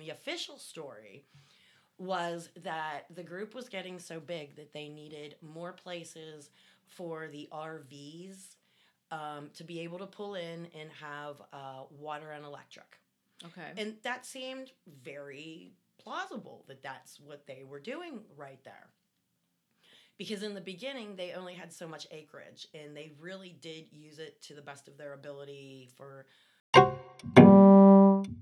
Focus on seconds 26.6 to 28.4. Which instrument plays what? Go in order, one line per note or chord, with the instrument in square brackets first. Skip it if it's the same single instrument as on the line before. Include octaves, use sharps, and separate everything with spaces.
[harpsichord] F#4 C5 A#5
[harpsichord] A#1 B2 [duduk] G3